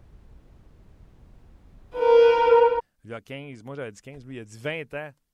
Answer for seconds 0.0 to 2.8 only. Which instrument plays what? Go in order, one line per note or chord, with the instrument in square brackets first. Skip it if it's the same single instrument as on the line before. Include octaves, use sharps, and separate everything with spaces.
[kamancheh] A#4 B4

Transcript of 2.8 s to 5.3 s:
il y a 15, moi j'avais dit 15, lui il a dit 20 ans,